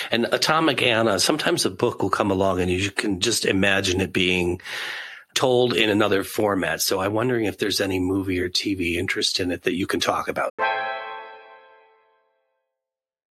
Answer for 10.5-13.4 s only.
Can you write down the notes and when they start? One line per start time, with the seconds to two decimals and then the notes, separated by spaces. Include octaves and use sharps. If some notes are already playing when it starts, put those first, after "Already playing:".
10.59 A4 C5 C#5 E5 G5 G#5